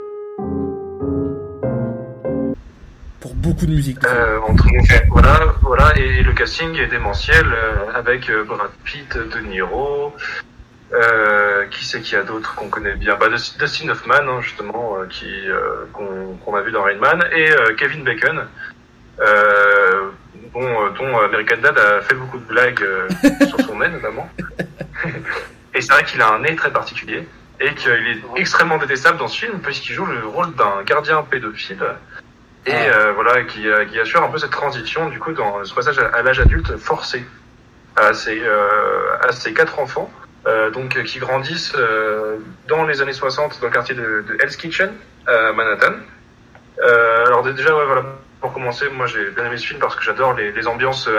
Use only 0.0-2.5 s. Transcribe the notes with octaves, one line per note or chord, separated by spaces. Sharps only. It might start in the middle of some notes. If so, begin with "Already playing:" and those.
Already playing: G#4
F2 C#3 G#3 G4
G1 F2 C#3 G#4
C2 A#2 G#3 C5
D#2 C#3 G3 C5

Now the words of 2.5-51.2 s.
Pour beaucoup de musique. Euh, entre voilà, voilà, et le casting est démentiel euh, avec Brad Pitt, De Niro, euh, qui c'est qu'il y a d'autres qu'on connaît bien, bah, Dustin Hoffman hein, justement, euh, qui euh, qu'on a vu dans Rain Man, et euh, Kevin Bacon, euh, dont, euh, dont American Dad a fait beaucoup de blagues euh, sur son nez notamment. et c'est vrai qu'il a un nez très particulier et qu'il est extrêmement détestable dans ce film puisqu'il joue le rôle d'un gardien pédophile et euh, voilà qui, euh, qui assure un peu cette transition du coup dans ce passage à, l'âge adulte forcé à ses euh, à ses quatre enfants euh, donc euh, qui grandissent euh, dans les années 60 dans le quartier de, de Hell's Kitchen à Manhattan. Euh, alors dé- déjà ouais, voilà pour commencer moi j'ai bien aimé ce film parce que j'adore les, les ambiances euh,